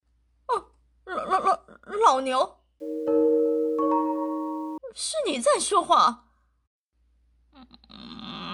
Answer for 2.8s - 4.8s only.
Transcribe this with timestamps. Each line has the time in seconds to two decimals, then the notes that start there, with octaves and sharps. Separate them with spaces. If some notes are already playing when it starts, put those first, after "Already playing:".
Already playing: D#4 A#4 C#5
3.07 D#4 A#4 C#5
3.79 D#4 C#5 C#6
3.91 A#5